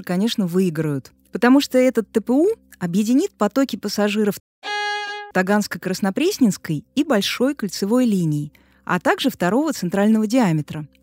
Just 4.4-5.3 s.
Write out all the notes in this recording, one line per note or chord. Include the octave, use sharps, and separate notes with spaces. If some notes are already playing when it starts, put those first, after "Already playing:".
G#4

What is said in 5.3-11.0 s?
Таганско-Краснопресненской и Большой кольцевой линии– а также второго центрального диаметра.